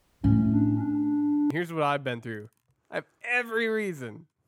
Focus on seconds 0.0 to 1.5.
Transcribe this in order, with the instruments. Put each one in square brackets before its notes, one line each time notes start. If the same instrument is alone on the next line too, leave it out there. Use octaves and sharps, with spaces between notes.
[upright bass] A2 [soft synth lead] C#4
[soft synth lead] D4
C#4
D4